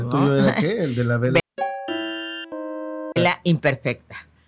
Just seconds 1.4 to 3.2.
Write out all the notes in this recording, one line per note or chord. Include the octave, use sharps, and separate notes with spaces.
C#5 G5
E4 F6 G6 A6
D#4 C5